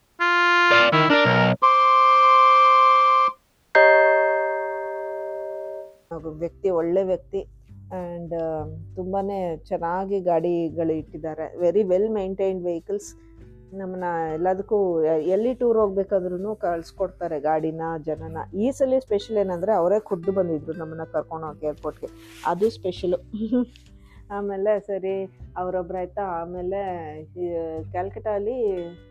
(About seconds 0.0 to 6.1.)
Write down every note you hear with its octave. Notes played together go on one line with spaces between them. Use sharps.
F4
D5 F5
D#3 E4
D4 A#4 D5
B1
C5 C6 D6
G4 C#5 D#5 A#5 G6 C7